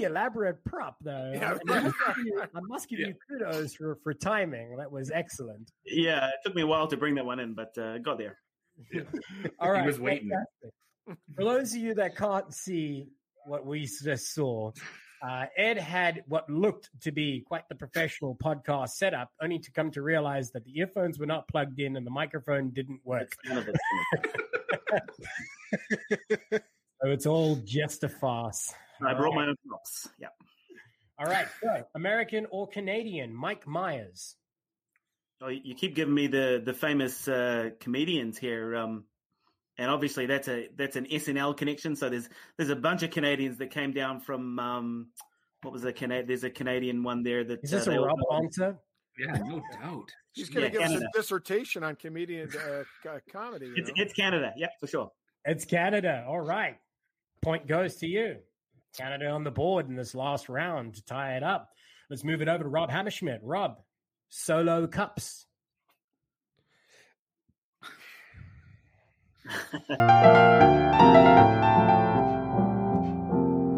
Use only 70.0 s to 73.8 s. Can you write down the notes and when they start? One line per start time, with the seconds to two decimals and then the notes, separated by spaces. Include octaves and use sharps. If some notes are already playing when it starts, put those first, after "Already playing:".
Already playing: A#2 F5
70.09 G5
70.22 F3 A#3 E5
70.35 F5
70.60 D2 G5
70.93 A5
70.99 C3 F3 A#3 A#5
71.14 E5
71.26 F5
71.37 A2 G5
71.62 A5
71.75 F3 A3
71.88 G5
72.14 C2
72.53 A#2 G3
72.92 F2
73.29 C3 F3 A#3